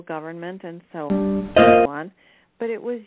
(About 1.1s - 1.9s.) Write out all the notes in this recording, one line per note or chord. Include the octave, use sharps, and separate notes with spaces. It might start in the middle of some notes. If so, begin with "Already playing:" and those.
Already playing: G3 D4
A#3 F4 C5 D#5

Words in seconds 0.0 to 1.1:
government and so